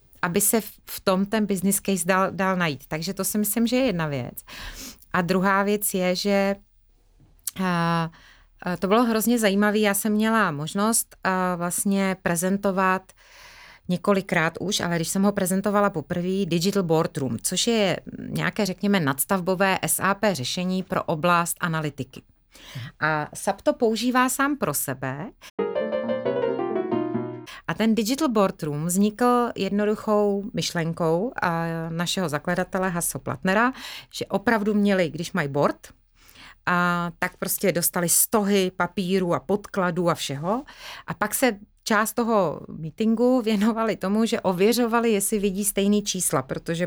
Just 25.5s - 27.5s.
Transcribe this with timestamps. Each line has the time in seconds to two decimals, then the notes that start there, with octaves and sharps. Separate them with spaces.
25.59 F#3 G#4 A#4
25.75 C5 D5
25.81 A3
25.92 C5 D5
26.03 A#2
26.08 C5 D5
26.25 C3 B4 C#5
26.36 B4
26.42 A#4 C5
26.48 C3
26.59 F4 G4
26.70 A3
26.75 E4 F#4
26.91 B2 D#4 F4
27.14 B2